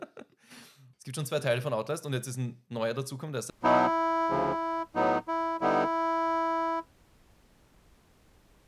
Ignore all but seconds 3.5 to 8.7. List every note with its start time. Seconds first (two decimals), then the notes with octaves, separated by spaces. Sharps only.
3.63 B2 F#3 B3 D#4 E4
4.29 D2 C#3 F3
4.95 A2 F#3 B3 D#4
5.28 E4
5.61 D3 G3 B3 D#4 E4